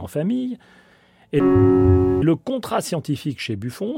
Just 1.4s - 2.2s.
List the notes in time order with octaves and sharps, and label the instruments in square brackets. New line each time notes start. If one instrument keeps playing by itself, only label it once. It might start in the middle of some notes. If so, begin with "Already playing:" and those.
Already playing: [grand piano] C#3 F#3 C#4
[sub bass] G#2
F#2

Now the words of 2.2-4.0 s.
le contrat scientifique chez Buffon,